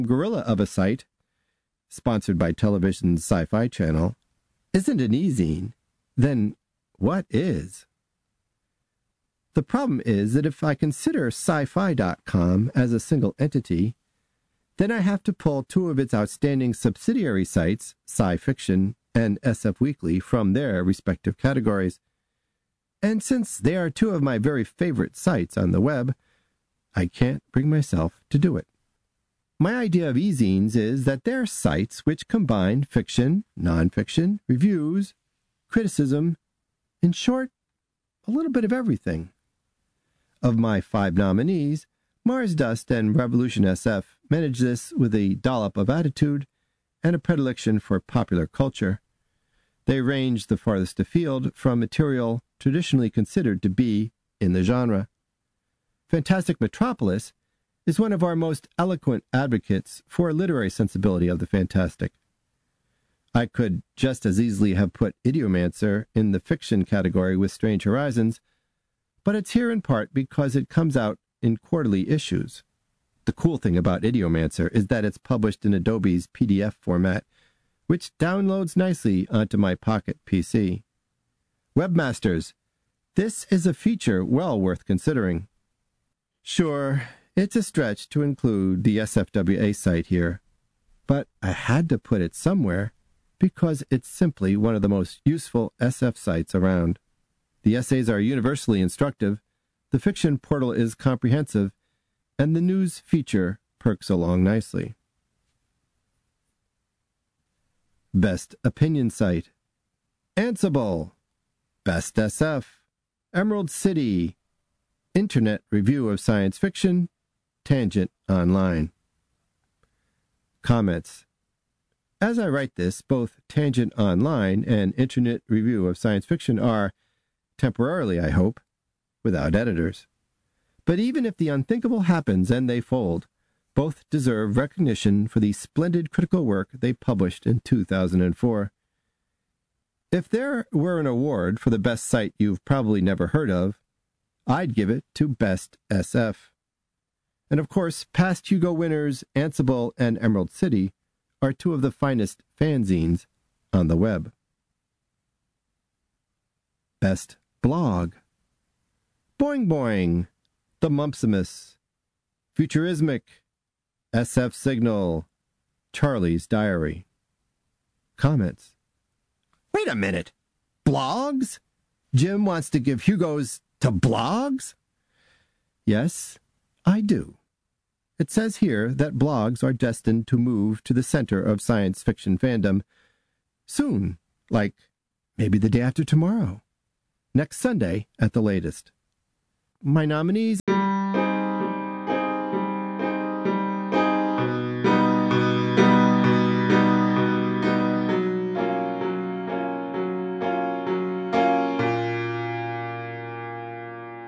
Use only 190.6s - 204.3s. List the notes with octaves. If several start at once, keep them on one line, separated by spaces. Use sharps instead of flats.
G3
C4 D#4 G#4
G3
C4 D#4 G#4
G3
C4 D#4 G#4
G3
C4 D#4 G#4
B2
G3 B3 D#4
B2
G3 B3 D#4
B2
G3 B3 D#4
B2
G3 B3 D#4
F#3
A#3 C#4 F4
F#3
A#3 C#4 F4
F#3
A#3 C#4 F4
F#3
A#3 C#4 F4
A#2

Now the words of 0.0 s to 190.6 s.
gorilla of a site, sponsored by television's sci-fi channel, isn't an e-zine, then what is? The problem is that if I consider sci-fi.com as a single entity, then I have to pull two of its outstanding subsidiary sites, sci-fiction and SF Weekly from their respective categories. And since they are two of my very favorite sites on the web, I can't bring myself to do it. My idea of e-zines is that they're sites which combine fiction, nonfiction, reviews, criticism, in short, a little bit of everything. Of my five nominees, Mars Dust and Revolution SF manage this with a dollop of attitude and a predilection for popular culture. They range the farthest afield from material traditionally considered to be in the genre. Fantastic Metropolis is one of our most eloquent advocates for a literary sensibility of the fantastic. I could just as easily have put Ideomancer in the fiction category with Strange Horizons, but it's here in part because it comes out in quarterly issues. The cool thing about Ideomancer is that it's published in Adobe's PDF format, which downloads nicely onto my Pocket PC. Webmasters, this is a feature well worth considering. Sure, it's a stretch to include the SFWA site here, but I had to put it somewhere because it's simply one of the most useful SF sites around. The essays are universally instructive, the fiction portal is comprehensive, and the news feature perks along nicely. Best Opinion Site Ansible. Best SF Emerald City. Internet Review of Science Fiction Tangent Online. Comments. As I write this, both Tangent Online and Internet Review of Science Fiction are, temporarily I hope, without editors. But even if the unthinkable happens and they fold, both deserve recognition for the splendid critical work they published in 2004. If there were an award for the best site you've probably never heard of, I'd give it to Best SF. And of course, past Hugo winners Ansible and Emerald City are two of the finest fanzines on the web. Best Blog Boing Boing the Mumpsimus, Futurismic, SF Signal, Charlie's Diary. Comments. Wait a minute. Blogs? Jim wants to give Hugo's to blogs? Yes, I do. It says here that blogs are destined to move to the center of science fiction fandom soon, like maybe the day after tomorrow, next Sunday at the latest. My nominees